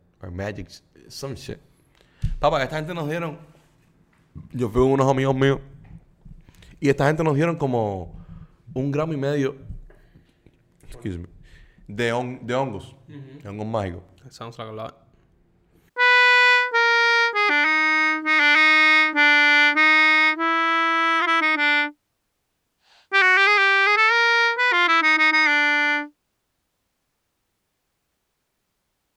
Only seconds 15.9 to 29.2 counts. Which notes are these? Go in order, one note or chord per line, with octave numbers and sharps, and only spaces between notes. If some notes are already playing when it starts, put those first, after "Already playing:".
B4
A#4
G#4
D4
D#4
D#4
D4
D#4
D4
D#4
E4
F4
E4
D#4
D4
G4
F#4
G4
G#4
G4
G#4
A4
A#4
B4
F4
E4
D#4
D#4
D#4
D4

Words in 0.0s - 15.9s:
Or Magic, some shit. Papá, esta gente nos dieron. Yo fui con unos amigos míos. Y esta gente nos dieron como un gramo y medio. Excuse me. De, hon- de hongos. De hongos mágicos. That sounds like a lot.